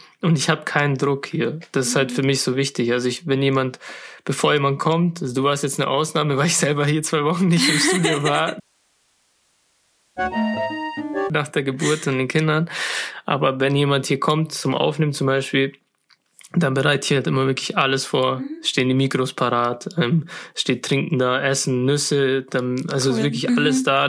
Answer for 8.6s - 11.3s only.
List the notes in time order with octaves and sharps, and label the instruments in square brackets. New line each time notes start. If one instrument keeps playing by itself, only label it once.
[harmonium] D2 C#5 F#5 [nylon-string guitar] F#4
[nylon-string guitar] A3 D#5 F#5 [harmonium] A#5
[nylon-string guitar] G#2 E5
D#4
D4 D#4
[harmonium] G4 C#5 D5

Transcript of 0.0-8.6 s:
und ich habe keinen Druck hier. Das ist halt mhm. für mich so wichtig. Also ich, wenn jemand, bevor jemand kommt, also du warst jetzt eine Ausnahme, weil ich selber hier zwei Wochen nicht im Studio war,